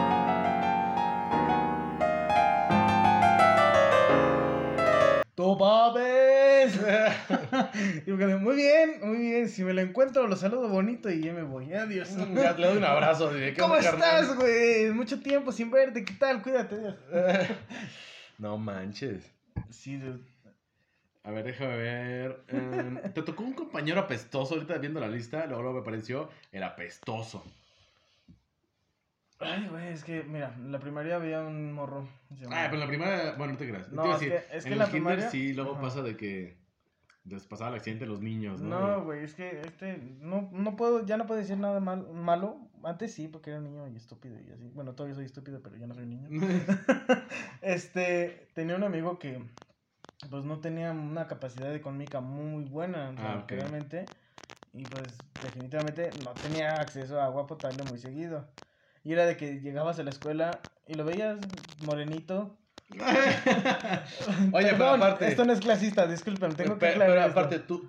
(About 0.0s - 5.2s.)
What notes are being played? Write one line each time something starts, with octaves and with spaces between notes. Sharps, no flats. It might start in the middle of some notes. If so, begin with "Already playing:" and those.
Already playing: F#2 C#3 F3 A#3 C#4 G#5 A#5
F#5 G#5
E5 F#5
F5 G5
G5 A5
G#5 A#5
D#2 D#3 F#3 B3 G#5 A#5
F#5 G#5
D#5 F5
G#5
F5 G5
G#1 G#2 F3 G5 A5
G5 A5
F#5 G#5
F5 G5
E5 F#5
D5 E5
C#5 D#5
C5 D5
D#2 C#3 E3
E5
D#5
D5
C#5 D#5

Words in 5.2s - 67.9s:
¡Tú babes! y fue como de, muy bien, muy bien. Si me lo encuentro, lo saludo bonito y ya me voy. Adiós. Ya le doy un abrazo. de, ¿qué ¿Cómo onda, estás, güey? Mucho tiempo sin verte. ¿Qué tal? Cuídate. No manches. Sí, dude. A ver, déjame ver. Em, Te tocó un compañero apestoso. Ahorita viendo la lista, luego, luego me pareció el apestoso. Ay, güey, es que, mira, en la primaria había un morro. Ah, pero en la primera, bueno, no te creas. No, Te iba a es decir, que- es que en en el la kinder primaria- sí, luego Ajá. pasa de que les pasaba el accidente a los niños, ¿no? No, güey, es que este, no, no puedo, ya no puedo decir nada mal, malo. Antes sí, porque era niño y estúpido y así. Bueno, todavía soy estúpido, pero ya no soy niño. Este, tenía un amigo que, pues, no tenía una capacidad económica muy buena, Ah, realmente. Y pues, definitivamente no tenía acceso a agua potable muy seguido. Y era de que llegabas a la escuela y lo veías morenito. Oye, pero aparte- Esto no es clasista, disculpen, tengo que Pe- aclarar pero aparte, tú,